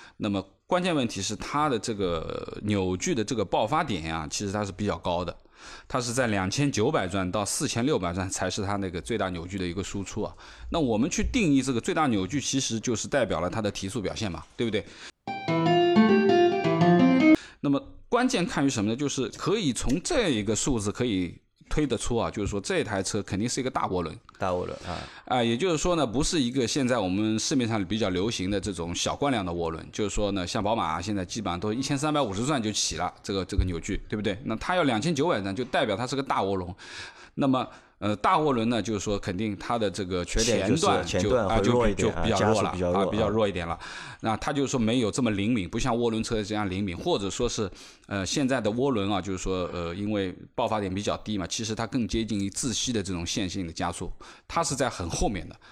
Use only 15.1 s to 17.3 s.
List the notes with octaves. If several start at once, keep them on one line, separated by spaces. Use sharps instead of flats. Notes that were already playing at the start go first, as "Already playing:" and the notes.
G5
E3
F4
A3
G4
F4
G4
E3
F3
C4
D#4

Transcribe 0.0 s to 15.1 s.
那么关键问题是它的这个扭矩的这个爆发点呀，其实它是比较高的。它是在两千九百转到四千六百转才是它那个最大扭矩的一个输出啊。那我们去定义这个最大扭矩，其实就是代表了它的提速表现嘛，对不对？